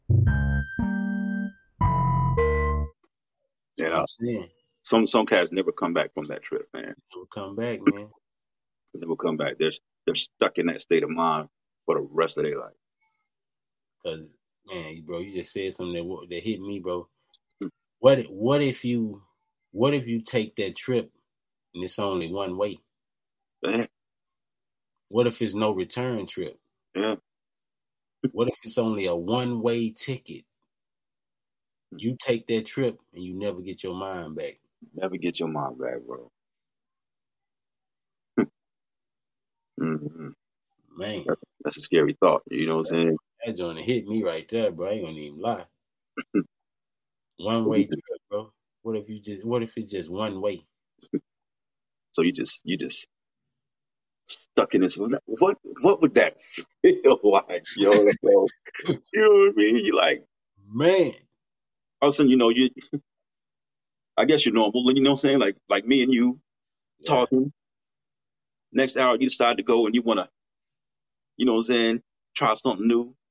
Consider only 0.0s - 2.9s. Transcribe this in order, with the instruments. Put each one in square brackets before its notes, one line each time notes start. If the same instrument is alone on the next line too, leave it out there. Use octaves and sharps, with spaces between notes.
[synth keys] G2 B2
[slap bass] C#2 [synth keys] G6
[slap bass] G3 A#3
[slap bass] F1 C2 E3 [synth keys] B5
[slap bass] D2 [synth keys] A#4 C6 B6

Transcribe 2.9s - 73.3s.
Know, saying. some some cats never come back from that trip, man. Never come back, man. They never come back. They're they're stuck in that state of mind for the rest of their life. Cause man, bro, you just said something that that hit me, bro. What what if you what if you take that trip and it's only one way? Yeah. What if it's no return trip? Yeah. What if it's only a one way ticket? You take that trip and you never get your mind back. Never get your mind back, bro. hmm Man, That's, that's a scary thought. You know what I'm saying? That joint hit me right there, bro. I ain't gonna even lie. one way trip, bro. What if you just what if it's just one way? So you just you just stuck in this. What what would that feel like, yo? you know what I mean? You like Man, all of a sudden, you know, you. I guess you're normal. You know what I'm saying? Like like me and you Yeah. talking. Next hour, you decide to go and you want to, you know what I'm saying? Try something new